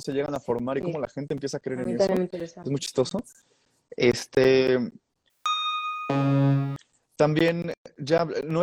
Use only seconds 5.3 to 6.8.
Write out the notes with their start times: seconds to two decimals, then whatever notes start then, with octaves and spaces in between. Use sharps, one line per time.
5.46 D#6
6.09 C#3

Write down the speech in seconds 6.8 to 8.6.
también ya no